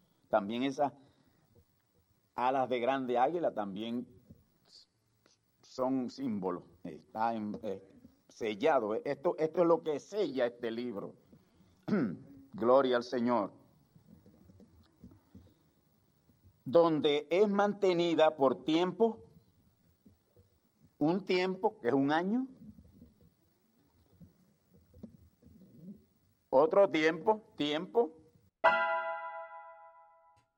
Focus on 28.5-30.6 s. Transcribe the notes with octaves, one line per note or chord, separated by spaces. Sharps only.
E5 G#5 B5 F6 G6 E7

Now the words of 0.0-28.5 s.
También esas alas de grande águila también son símbolos. Está eh, sellado. Esto, esto es lo que sella este libro. Gloria al Señor. Donde es mantenida por tiempo, un tiempo que es un año, otro tiempo, tiempo,